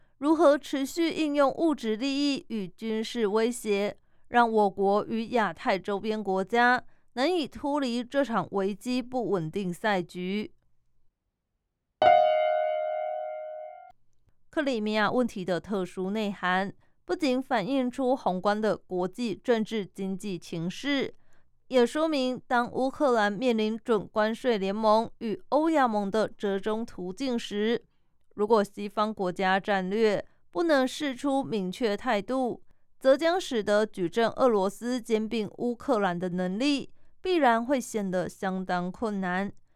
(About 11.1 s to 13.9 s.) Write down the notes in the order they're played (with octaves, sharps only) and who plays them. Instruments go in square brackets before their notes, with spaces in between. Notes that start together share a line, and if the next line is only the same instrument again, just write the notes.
[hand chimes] D#5 [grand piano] F5 F#5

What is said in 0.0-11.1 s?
如何持续应用物质利益与军事威胁，让我国与亚太周边国家难以脱离这场危机不稳定赛局。